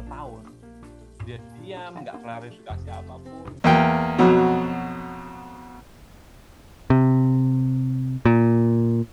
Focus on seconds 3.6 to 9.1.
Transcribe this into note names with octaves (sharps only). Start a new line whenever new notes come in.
E2 A#3 G5
F2 B2 F#3
C3
A#2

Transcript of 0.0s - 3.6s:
tahun dia diam nggak klarifikasi apa pun